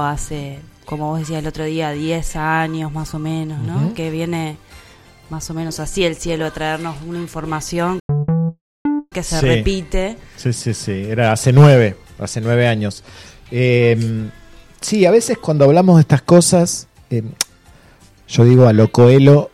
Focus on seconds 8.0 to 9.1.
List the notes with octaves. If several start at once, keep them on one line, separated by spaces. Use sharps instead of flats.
D3
E3
D4